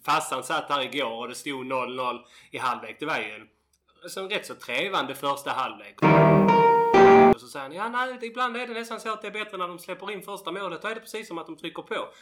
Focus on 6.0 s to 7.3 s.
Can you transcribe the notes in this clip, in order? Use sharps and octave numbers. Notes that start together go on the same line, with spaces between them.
E2 D#3 G3 A#4
A#4
B1 A#2 G#3 G4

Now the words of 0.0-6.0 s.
Fassan satt här igår och det stod 0-0 i halvlek. Det var ju en, en rätt så trevande första halvlek.